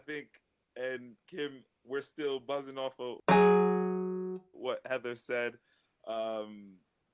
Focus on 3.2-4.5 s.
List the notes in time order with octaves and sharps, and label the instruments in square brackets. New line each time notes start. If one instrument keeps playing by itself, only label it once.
[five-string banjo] F#3 G#4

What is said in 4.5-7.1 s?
what Heather said. Um,